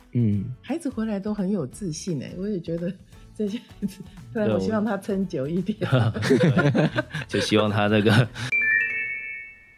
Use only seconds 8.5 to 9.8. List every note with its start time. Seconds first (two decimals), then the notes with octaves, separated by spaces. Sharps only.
8.52 D7
8.62 A6
8.71 A#6
8.81 E7
8.90 C#7